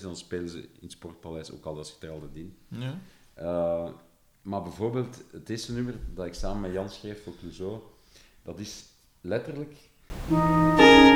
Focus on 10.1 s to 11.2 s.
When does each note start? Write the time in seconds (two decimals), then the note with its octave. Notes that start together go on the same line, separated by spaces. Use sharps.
10.29 E3 D#4
10.78 C#4 G#4 A#4 G#5 A5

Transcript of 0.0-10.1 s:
En dan spelen ze in het Sportpaleis, ook al dat zit er altijd in. Ja. Eh, maar bijvoorbeeld, het eerste nummer dat ik samen met Jan schreef voor Clouseau, dat is letterlijk